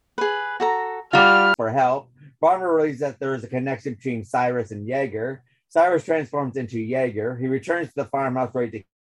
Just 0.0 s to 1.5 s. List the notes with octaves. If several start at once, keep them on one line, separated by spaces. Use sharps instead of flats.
G#4 B4
F#4 A4 A#5
G3 F4 F#4 D5 F6